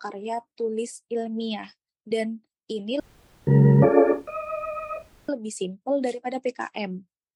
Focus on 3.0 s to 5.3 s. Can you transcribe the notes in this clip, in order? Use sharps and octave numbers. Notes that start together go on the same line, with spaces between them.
C#3 F#3 G#3 A#4
C#4 F4 G#4 A4 D5
D#5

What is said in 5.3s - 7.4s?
lebih simpel daripada PKM.